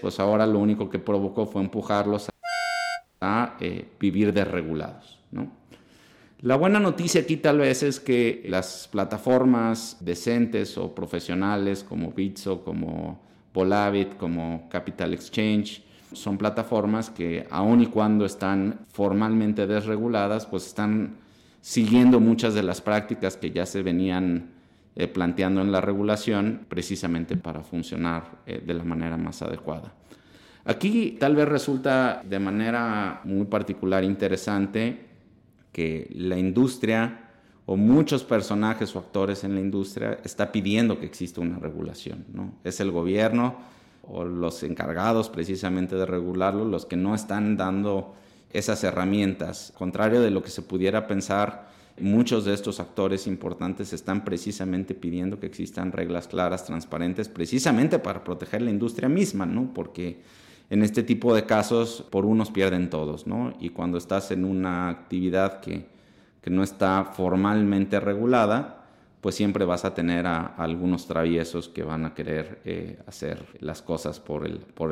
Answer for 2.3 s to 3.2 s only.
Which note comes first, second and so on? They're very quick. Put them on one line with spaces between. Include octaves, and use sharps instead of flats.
F5 G6 F#5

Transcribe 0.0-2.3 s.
pues ahora lo único que provocó fue empujarlos